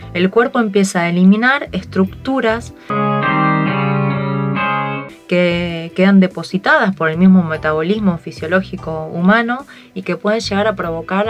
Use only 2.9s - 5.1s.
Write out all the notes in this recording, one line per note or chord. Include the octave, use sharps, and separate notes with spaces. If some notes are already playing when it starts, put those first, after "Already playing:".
Already playing: C#3 G#3 C#4 G#4
D#3 G3 C4 G4 C5
C#3 G3 C#4 F4
C#3 G3 C#4
C#3 G#3 C#4 G#4 C5